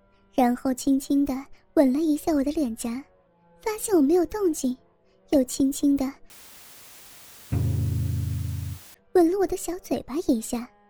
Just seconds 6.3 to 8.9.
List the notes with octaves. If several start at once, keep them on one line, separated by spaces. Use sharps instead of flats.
F2 A2 C#3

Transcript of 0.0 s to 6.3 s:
然后轻轻的吻了一下我的脸颊，发现我没有动静，又轻轻的